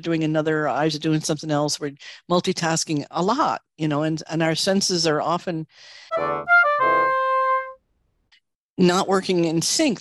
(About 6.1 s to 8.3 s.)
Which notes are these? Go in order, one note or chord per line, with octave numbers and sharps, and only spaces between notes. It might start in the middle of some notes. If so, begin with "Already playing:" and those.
E5
E2 D3 A3 D5
F5
D5
F2 C3 E3 C5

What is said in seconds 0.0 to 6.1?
doing another, our eyes are doing something else. We're multitasking a lot, you know, and, and our senses are often